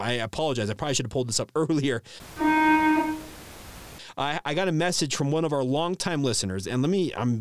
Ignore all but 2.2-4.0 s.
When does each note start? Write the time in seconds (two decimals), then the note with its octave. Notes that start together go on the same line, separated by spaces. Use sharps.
2.39 D#4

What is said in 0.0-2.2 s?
I apologize. I probably should have pulled this up earlier.